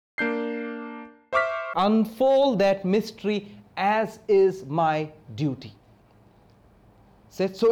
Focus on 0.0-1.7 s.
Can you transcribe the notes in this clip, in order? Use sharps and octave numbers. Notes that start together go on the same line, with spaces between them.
A#3 D4 G6 C7
C5 E5 C#6 D6 F6 B6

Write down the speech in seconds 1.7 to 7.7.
unfold that mystery as is my duty. So